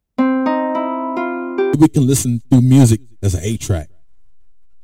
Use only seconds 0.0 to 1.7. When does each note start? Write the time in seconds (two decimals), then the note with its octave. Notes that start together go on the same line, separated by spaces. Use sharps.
0.18 C4
0.46 D#4
0.75 E4
1.17 F4
1.58 G4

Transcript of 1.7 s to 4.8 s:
we can listen to music is an eight track.